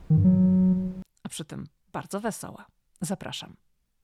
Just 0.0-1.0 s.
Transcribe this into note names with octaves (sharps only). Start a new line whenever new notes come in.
D#3
G2
F#3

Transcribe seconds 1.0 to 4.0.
a przy tym bardzo wesoła. Zapraszam.